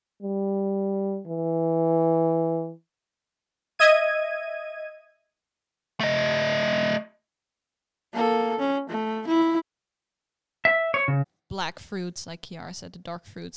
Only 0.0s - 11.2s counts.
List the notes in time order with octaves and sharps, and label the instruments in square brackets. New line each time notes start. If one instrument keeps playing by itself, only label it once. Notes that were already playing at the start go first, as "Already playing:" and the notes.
[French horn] G3
E3
[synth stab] D#5 E5 G#6 D#7
[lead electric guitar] A3 D#5
[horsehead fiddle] A#3 A4
C#4
A3
E4
[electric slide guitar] E5
C#5
C#3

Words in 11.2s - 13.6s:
black fruits, like Ciara said, the dark fruits.